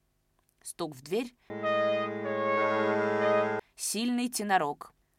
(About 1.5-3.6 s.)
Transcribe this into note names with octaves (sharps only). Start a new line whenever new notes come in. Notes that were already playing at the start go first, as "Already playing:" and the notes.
Already playing: A2 G#3
D#5
C#5
A2 G#3
D#5